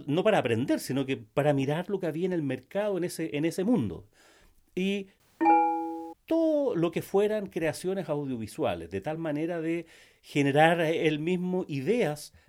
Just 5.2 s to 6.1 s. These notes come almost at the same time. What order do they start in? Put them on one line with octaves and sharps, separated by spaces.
E4 G#5 B4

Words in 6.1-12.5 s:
todo lo que fueran creaciones audiovisuales, de tal manera de generar él mismo ideas